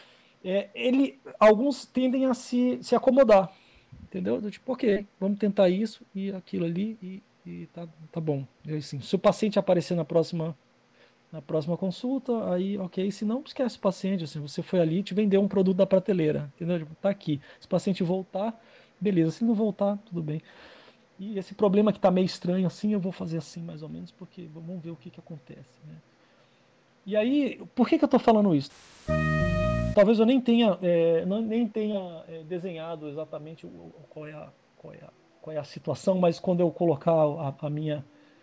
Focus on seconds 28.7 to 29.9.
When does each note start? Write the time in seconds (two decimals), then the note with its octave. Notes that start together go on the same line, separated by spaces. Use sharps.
29.08 D#2 D#5
29.40 G1 F3
29.64 A#1